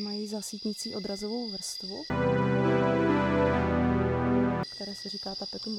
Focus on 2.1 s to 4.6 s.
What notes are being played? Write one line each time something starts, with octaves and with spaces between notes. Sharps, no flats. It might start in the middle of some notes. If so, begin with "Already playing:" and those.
Already playing: E2 C3 G3 B4
E4
D4
E2 B2 G3 B3